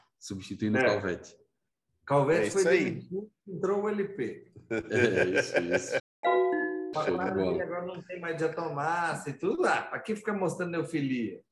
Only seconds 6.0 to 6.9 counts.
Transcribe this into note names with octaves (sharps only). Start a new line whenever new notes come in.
F#4 B4 F5 G#5
D#4